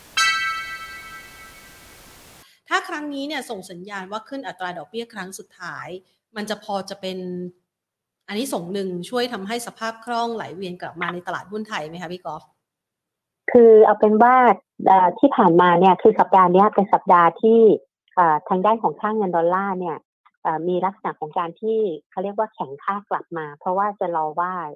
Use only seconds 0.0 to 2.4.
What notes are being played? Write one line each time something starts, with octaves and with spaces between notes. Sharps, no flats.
E6 G6 B6 C#7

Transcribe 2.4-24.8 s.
ถ้าครั้งนี้เนี่ยส่งสัญญาณว่าขึ้นอัตราดอกเบี้ยครั้งสุดท้ายมันจะพอจะเป็นอันนี้ส่งส์หนึ่งช่วยทำให้สภาพคล่องไหลเวียนกลับมาในตลาดหุ้นไทยไหมคะพี่กอล์ฟคือเอาเป็นว่าเอ่อที่ผ่านมาเนี่ยคือสัปดาห์เนี้ยเป็นสัปดาห์ที่เอ่อทางด้านของค่างเงินดอลลาร์เนี่ยมีลักษณะของการที่เขาเรียกว่าแข็งค่ากลับมา เพราะว่าจะรอว่า